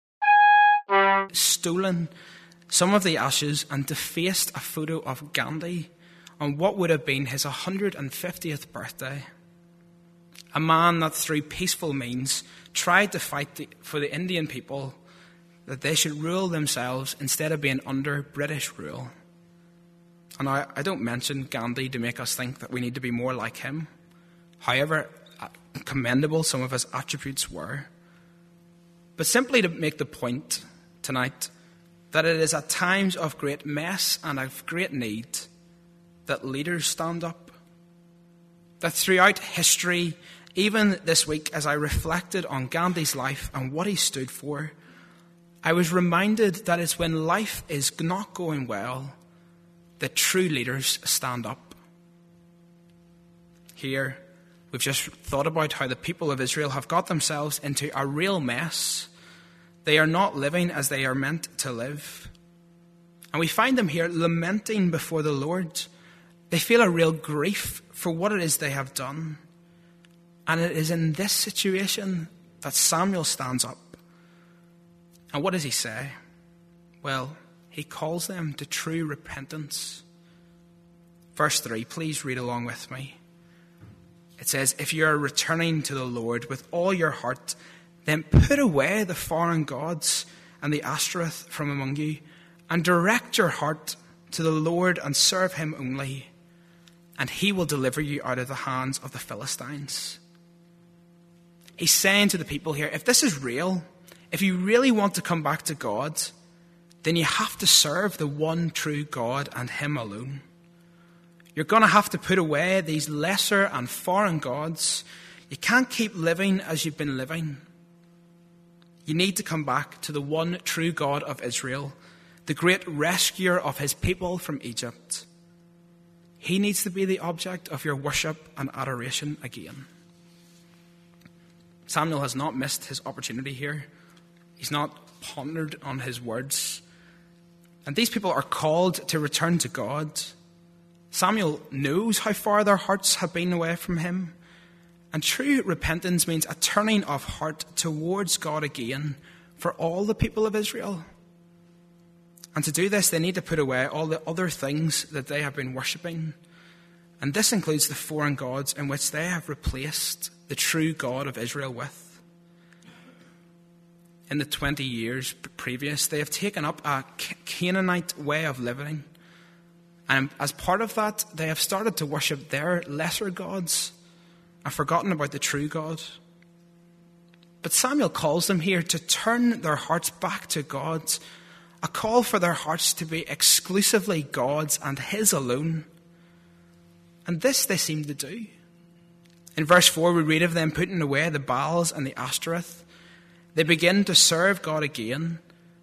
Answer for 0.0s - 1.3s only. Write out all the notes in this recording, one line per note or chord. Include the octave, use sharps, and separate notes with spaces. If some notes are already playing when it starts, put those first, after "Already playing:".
G#5
G3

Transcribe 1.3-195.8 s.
stolen some of the ashes and defaced a photo of Gandhi on what would have been his 150th birthday? A man that, through peaceful means, tried to fight the, for the Indian people that they should rule themselves instead of being under British rule. And I, I don't mention Gandhi to make us think that we need to be more like him. However, uh, commendable some of his attributes were, but simply to make the point tonight that it is at times of great mess and of great need that leaders stand up. That throughout history, even this week, as I reflected on Gandhi's life and what he stood for, I was reminded that it's when life is not going well that true leaders stand up. Here, We've just thought about how the people of Israel have got themselves into a real mess. They are not living as they are meant to live. And we find them here lamenting before the Lord. They feel a real grief for what it is they have done. And it is in this situation that Samuel stands up. And what does he say? Well, he calls them to true repentance. Verse 3, please read along with me. It says, If you are returning to the Lord with all your heart, then put away the foreign gods and the Ashtoreth from among you, and direct your heart to the Lord and serve him only, and he will deliver you out of the hands of the Philistines. He's saying to the people here, if this is real, if you really want to come back to God, then you have to serve the one true God and him alone. You're going to have to put away these lesser and foreign gods. You can't keep living as you've been living. You need to come back to the one true God of Israel, the great rescuer of his people from Egypt. He needs to be the object of your worship and adoration again. Samuel has not missed his opportunity here. He's not pondered on his words. And these people are called to return to God. Samuel knows how far their hearts have been away from him. And true repentance means a turning of heart towards God again for all the people of Israel. And to do this, they need to put away all the other things that they have been worshipping. And this includes the foreign gods in which they have replaced the true God of Israel with. In the 20 years previous, they have taken up a Canaanite way of living and as part of that, they have started to worship their lesser gods and forgotten about the true God. But Samuel calls them here to turn their hearts back to God, a call for their hearts to be exclusively God's and His alone. And this they seem to do. In verse 4, we read of them putting away the Baals and the Ashtoreth. They begin to serve God again